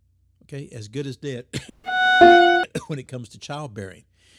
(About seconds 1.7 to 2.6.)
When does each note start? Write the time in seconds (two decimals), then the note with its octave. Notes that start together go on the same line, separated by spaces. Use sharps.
1.90 F#5
2.21 F4